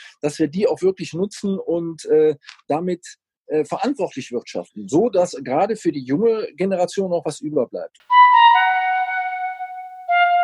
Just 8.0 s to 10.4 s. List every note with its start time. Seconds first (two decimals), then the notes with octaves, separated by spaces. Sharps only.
8.10 B5
8.32 A#5
8.54 F#5
10.08 F5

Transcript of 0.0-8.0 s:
dass wir die auch wirklich nutzen und äh, damit äh, verantwortlich wirtschaften, so dass gerade für die junge Generation auch was überbleibt.